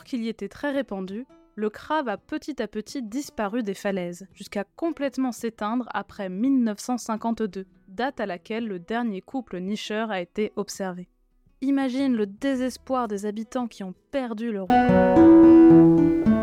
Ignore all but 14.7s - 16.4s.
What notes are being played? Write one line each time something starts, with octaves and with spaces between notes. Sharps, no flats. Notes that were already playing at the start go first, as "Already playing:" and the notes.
Already playing: B3 F#5
F#3
E4
B3
E3
D4
A3